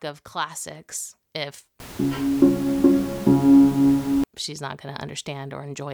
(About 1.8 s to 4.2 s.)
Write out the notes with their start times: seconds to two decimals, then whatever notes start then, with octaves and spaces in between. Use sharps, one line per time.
1.99 C#3
2.42 C#4
2.84 C#4
3.27 C#3